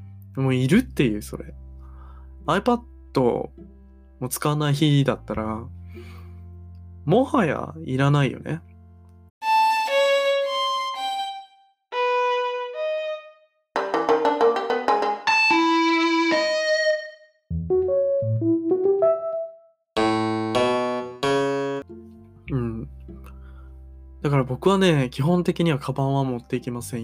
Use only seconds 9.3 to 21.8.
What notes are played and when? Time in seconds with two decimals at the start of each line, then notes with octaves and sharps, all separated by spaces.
9.44 A5
9.90 C#5
10.46 C6
10.96 G5
11.93 B4
12.75 D#5
13.76 G3
13.94 E3
14.09 D#3
14.25 D4
14.41 A#3
14.56 G4
14.70 B3
14.88 G#3
15.02 G#3
15.28 A5
15.51 E4
16.32 D#5
17.51 E2
17.70 F#4
17.88 C#5
18.22 A2
18.41 E4
18.71 F#4
18.85 G4
19.02 E5
19.97 A2
20.55 B2
21.23 C#3